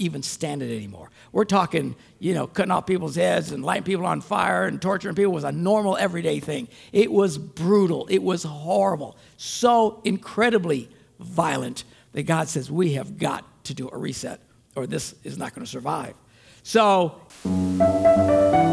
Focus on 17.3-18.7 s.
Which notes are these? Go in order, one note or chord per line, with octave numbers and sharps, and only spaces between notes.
F#2
G2 E5
E5
G2
D5
E3 F#5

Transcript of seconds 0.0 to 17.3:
even stand it anymore. We're talking, you know, cutting off people's heads and lighting people on fire and torturing people was a normal, everyday thing. It was brutal, it was horrible, so incredibly violent that God says, We have got to do a reset, or this is not going to survive. So